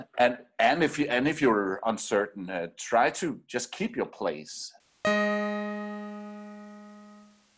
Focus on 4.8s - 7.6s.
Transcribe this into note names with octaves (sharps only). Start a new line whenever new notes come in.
G#3 D#5